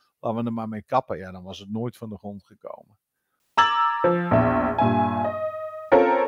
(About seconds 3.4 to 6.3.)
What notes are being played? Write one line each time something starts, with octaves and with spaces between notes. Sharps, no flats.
A#5 D6 E6 G#6 A6 F#7
F3
A#1 E2 E5
G2 A#2 E5 G#5
D#5
C4 C#4 F4 A4 A#4 C#5